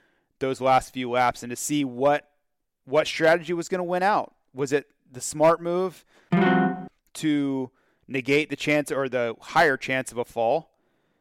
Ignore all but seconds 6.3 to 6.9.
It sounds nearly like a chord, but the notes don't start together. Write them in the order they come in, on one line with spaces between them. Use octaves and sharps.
F3 G3 F#4 C4